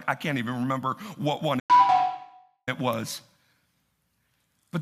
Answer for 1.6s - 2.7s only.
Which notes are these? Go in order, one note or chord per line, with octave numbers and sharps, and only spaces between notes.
B5
G5
F#5